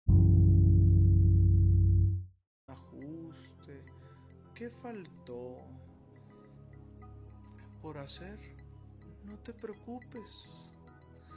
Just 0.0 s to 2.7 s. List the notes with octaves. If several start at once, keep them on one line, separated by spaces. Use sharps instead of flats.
A#1 F#2 C#3 E3